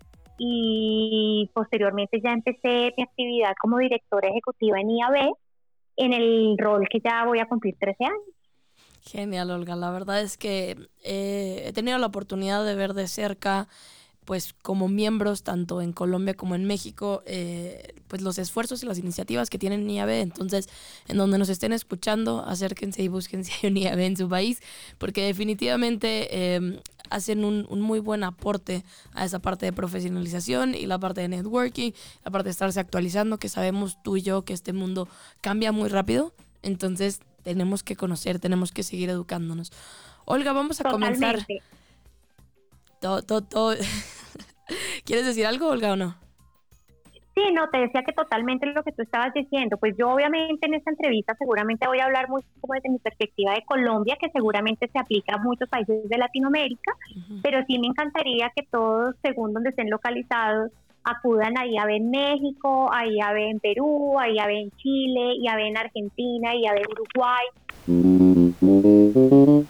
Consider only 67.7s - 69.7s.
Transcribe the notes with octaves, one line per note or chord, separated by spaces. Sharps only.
F2
F#2
F#2
F2
F#2
G2
G#2
C3
C#3
D3